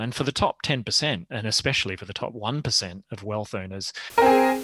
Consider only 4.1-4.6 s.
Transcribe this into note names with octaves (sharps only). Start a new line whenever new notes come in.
C4 G#4 A#4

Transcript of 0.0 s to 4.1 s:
And for the top 10%, and especially for the top 1% of wealth owners